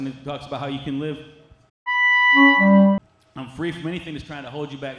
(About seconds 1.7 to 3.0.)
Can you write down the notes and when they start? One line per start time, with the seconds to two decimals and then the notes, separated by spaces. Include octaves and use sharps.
1.87 B5
2.34 C#4
2.58 G3